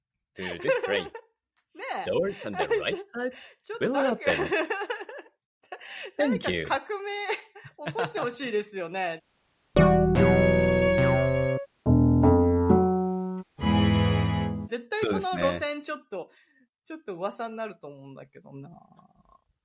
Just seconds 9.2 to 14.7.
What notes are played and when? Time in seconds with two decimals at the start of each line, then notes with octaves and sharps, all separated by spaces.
9.76 E1 E3 G3 F#4 D5
10.15 B2 F#3 E4 G4 C#5
10.98 C3
11.86 E1
12.23 F2
12.70 F#3
13.60 E2 G#2 E3 G#4 B5